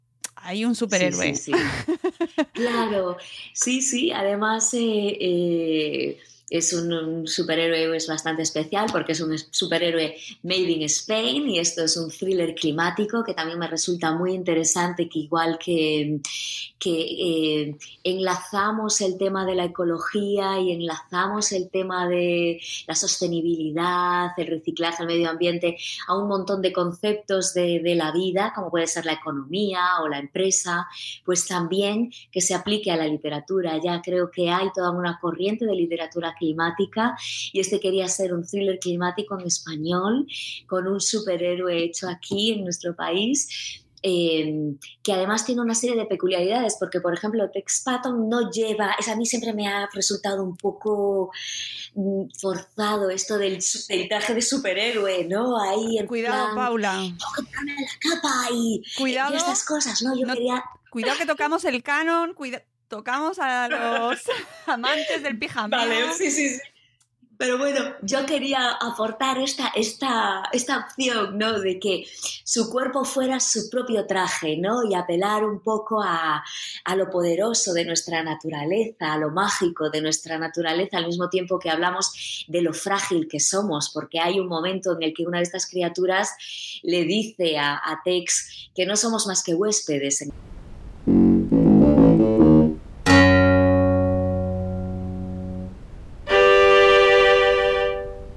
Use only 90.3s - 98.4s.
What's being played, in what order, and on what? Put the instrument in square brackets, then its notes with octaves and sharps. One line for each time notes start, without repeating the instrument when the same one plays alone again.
[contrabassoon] F#1
A1
G#1
D2
A1
A2
D#2
[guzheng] F#2 C#4
[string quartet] G4 B4 D5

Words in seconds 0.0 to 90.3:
hay un superhéroe. Sí, sí, claro, sí, sí. Además, eh, eh, es un, superhéroe es bastante especial porque es un superhéroe made in Spain y esto es un thriller climático que también me resulta muy interesante que igual que, que eh, enlazamos el tema de la ecología y enlazamos el tema de la sostenibilidad, el reciclaje, el medio ambiente a un montón de conceptos de, de la vida como puede ser la economía o la empresa, pues también que se aplique a la literatura. Ya creo que hay toda una corriente de literatura climática y este quería ser un thriller climático en español con un superhéroe hecho aquí en nuestro país eh, que además tiene una serie de peculiaridades, porque por ejemplo Tex Patton no lleva, es, a mí siempre me ha resultado un poco mm, forzado esto del, traje de superhéroe, ¿no? Ahí en Cuidado, Paula. la capa y, cuidado, estas cosas, ¿no? Yo quería... Cuidado que tocamos el canon, cuidado tocamos a los amantes del pijama. Vale, sí, sí. Pero bueno, yo quería aportar esta, esta, esta opción, ¿no? De que su cuerpo fuera su propio traje, ¿no? Y apelar un poco a, a, lo poderoso de nuestra naturaleza, a lo mágico de nuestra naturaleza, al mismo tiempo que hablamos de lo frágil que somos, porque hay un momento en el que una de estas criaturas le dice a, a Tex que no somos más que huéspedes en